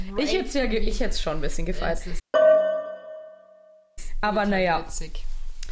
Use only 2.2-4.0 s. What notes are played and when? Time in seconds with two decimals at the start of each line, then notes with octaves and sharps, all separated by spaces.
2.34 C#5 D#5 E5 D6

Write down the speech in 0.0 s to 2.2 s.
ich hätte es ja, ich hätte schon ein bisschen gefeiert.